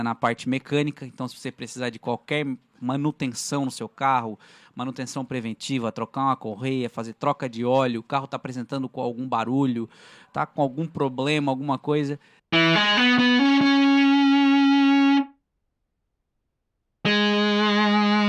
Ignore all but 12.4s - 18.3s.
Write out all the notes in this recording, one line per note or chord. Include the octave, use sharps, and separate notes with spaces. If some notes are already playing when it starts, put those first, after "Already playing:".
E3
G#3
B3
B3
C#4
C#4
G#3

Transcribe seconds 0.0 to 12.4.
na parte mecânica, então se você precisar de qualquer manutenção no seu carro, manutenção preventiva, trocar uma correia, fazer troca de óleo, o carro está apresentando com algum barulho, tá com algum problema, alguma coisa,